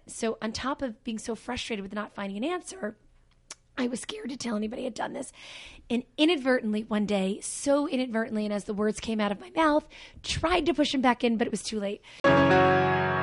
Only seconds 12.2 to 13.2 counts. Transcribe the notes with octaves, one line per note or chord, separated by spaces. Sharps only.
F#2 C#3 E3 C#4 C#5
C#4 C#5
F#3 F#4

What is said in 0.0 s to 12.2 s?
So on top of being so frustrated with not finding an answer, I was scared to tell anybody I'd done this. And inadvertently, one day, so inadvertently, and as the words came out of my mouth, tried to push them back in, but it was too late.